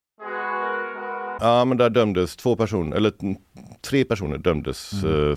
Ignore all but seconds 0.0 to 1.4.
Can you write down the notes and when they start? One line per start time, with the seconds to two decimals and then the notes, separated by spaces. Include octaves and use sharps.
0.20 G#3 B3 F#4 G#4
0.58 A#4
0.95 G#3 B3 F#4 A#4